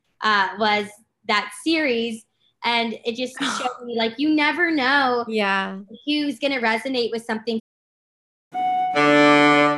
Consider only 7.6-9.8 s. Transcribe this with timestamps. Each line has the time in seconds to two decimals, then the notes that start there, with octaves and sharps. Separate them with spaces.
8.54 F#5
8.95 D3 D4 D5